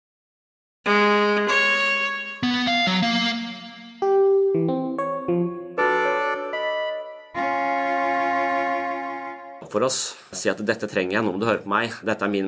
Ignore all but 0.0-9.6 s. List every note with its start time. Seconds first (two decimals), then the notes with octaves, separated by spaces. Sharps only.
0.85 G#3
1.48 C#5
2.43 B3
2.67 F5
2.87 F#3
3.02 A#3
4.02 G4
4.54 E3
4.68 C4
4.99 C#5
5.28 F3
5.78 D4 F#4 A4 B4 D5
6.05 C#5
6.53 D#5 B5 B6
7.35 C#4 F4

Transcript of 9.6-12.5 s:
opp for oss. Si at 'dette trenger jeg, nå må du høre på meg', 'dette er min